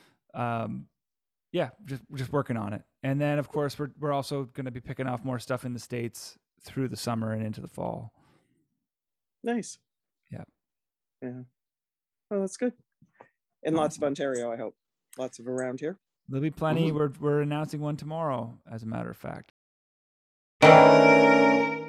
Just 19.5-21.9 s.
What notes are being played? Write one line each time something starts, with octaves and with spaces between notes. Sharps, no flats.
D#3 E3 A3 C#4 D4 A#4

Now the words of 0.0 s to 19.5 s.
Um, yeah, just just working on it. And then, of course, we're we're also going to be picking off more stuff in the states through the summer and into the fall. Nice. Yeah. Yeah. Oh, that's good. And lots of Ontario, I hope. Lots of around here. There'll be plenty. Mhm. We're we're announcing one tomorrow, as a matter of fact.